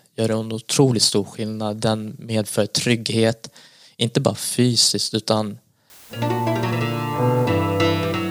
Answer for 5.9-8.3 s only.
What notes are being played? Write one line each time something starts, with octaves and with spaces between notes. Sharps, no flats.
A#2 C#4
D4
F#4
E4
G3
F#3
E3
D3
B2
G2 E3
E3
G3
F#3